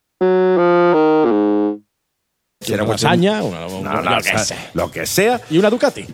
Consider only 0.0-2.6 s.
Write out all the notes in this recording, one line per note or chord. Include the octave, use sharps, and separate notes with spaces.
F#3
F3
D#3
A#2
G#2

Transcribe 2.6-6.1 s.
será Una lasaña, una- No, una- no, lo que sea. Lo que sea. Y una Ducati.